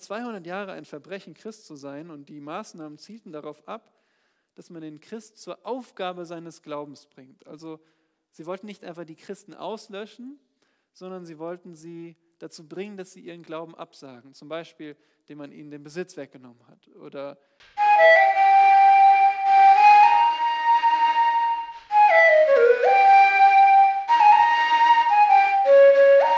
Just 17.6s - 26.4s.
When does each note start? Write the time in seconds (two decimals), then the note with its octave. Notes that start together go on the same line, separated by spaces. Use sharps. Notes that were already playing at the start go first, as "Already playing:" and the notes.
17.79 G#5
17.98 E5
18.16 G5
18.35 G5
19.47 G5
19.76 G#5
20.03 A#5
21.91 G#5
22.10 E5
22.28 D#5
22.47 C#5
22.57 A#4
22.66 B4
22.84 G5
24.09 A#5
24.20 G#5
24.32 A#5
25.10 G#5
25.28 G5
25.66 C#5
25.94 C#5
26.21 A#5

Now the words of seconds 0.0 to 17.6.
200 Jahre ein Verbrechen, Christ zu sein, und die Maßnahmen zielten darauf ab, dass man den Christ zur Aufgabe seines Glaubens bringt. Also sie wollten nicht einfach die Christen auslöschen, sondern sie wollten sie dazu bringen, dass sie ihren Glauben absagen. Zum Beispiel, indem man ihnen den Besitz weggenommen hat oder